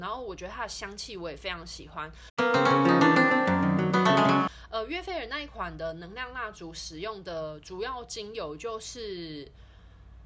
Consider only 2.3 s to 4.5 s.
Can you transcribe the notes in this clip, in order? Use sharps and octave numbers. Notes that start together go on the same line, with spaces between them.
A#3 B3
C#3 C4
C#3 C#4
F3 D#4
E3 D4
C4 D4
C4
F#2
D#3
F#3
F#3 B3
C#3 A3
G#3
C#3 F#3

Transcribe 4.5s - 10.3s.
呃。约菲尔那一款的能量蜡烛使用的主要精油就是